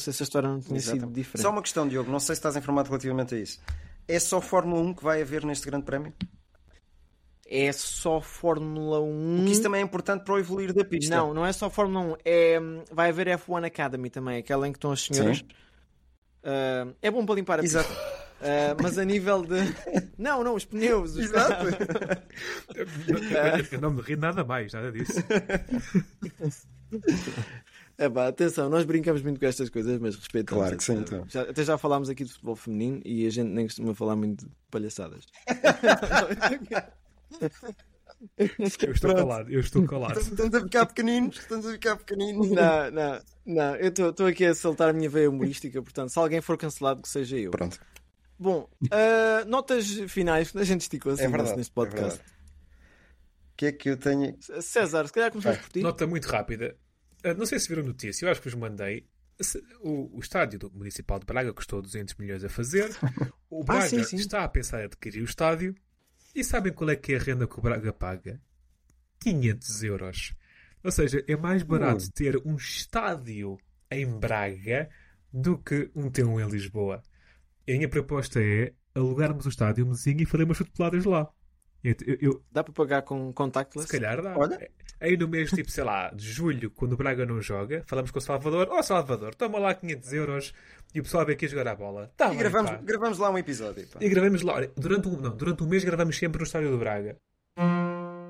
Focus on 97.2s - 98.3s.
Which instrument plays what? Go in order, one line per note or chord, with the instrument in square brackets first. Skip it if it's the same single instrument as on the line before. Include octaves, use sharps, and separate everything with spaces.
[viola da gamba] F3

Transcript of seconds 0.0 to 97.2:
sei se a história não tinha Exato. sido diferente. Só uma questão, Diogo. Não sei se estás informado relativamente a isso. É só Fórmula 1 que vai haver neste grande prémio? é só Fórmula 1. Porque isso também é importante para o evoluir da pista. Não, não é só Fórmula 1. É, vai haver F1 Academy também, aquela em que estão as senhoras. Uh, é bom para limpar a Exato. pista. Uh, mas a nível de. Não, não, os pneus. Os Exato. não me ri nada mais, nada disso. É pá, atenção, nós brincamos muito com estas coisas, mas respeito. Claro que sim, então. já, até já falámos aqui de futebol feminino e a gente nem costuma falar muito de palhaçadas. eu estou calado, eu estou calado. Estamos a ficar pequeninos, estamos a ficar pequeninos. Não, não, não, eu estou aqui a saltar a minha veia humorística, portanto, se alguém for cancelado, que seja eu. Pronto. Bom, uh, notas finais, a gente esticou assim é verdade, neste podcast. É o que é que eu tenho? César, se calhar começamos por ti. Nota muito rápida. Uh, não sei se viram notícia, eu acho que vos mandei. O, o estádio do Municipal de Braga custou 200 milhões a fazer. O Braga ah, sim, sim. está a pensar em adquirir o estádio. E sabem qual é que é a renda que o Braga paga? 500 euros. Ou seja, é mais barato uh. ter um estádio em Braga do que um T1 em Lisboa. A minha proposta é alugarmos o estádio mesinho e faremos futeboladas lá. Eu, eu, dá para pagar com contactless? Se calhar dá. Olha. Aí no mês, tipo, sei lá, de julho, quando o Braga não joga, falamos com o Salvador: Ó oh, Salvador, toma lá 500 euros e o pessoal vem aqui jogar a bola. Tá e bem, gravamos, gravamos lá um episódio. Pá. E gravamos lá. Durante um, não, durante um mês gravamos sempre no estádio do Braga.